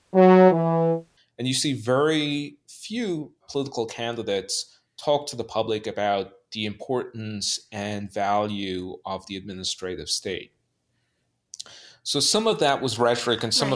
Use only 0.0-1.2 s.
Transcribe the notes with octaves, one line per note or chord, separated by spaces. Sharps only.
F#3
E3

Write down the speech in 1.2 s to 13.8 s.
And you see very few political candidates talk to the public about the importance and value of the administrative state. So some of that was rhetoric and some right.